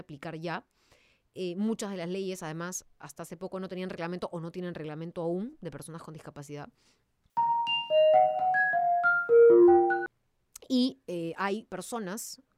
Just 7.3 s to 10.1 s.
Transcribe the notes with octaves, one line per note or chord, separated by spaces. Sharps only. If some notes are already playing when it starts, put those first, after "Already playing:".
A#5
F7
D#5
F#5
F#5
G#6
F5
F6
A#4
F4
G5
F#6